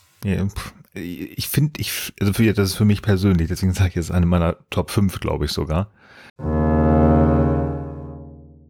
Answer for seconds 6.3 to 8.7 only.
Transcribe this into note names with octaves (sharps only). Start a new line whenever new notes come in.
D#2 C#3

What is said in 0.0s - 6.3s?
Ja, ich finde, ich, also für, das ist für mich persönlich, deswegen sage ich jetzt eine meiner Top 5, glaube ich sogar.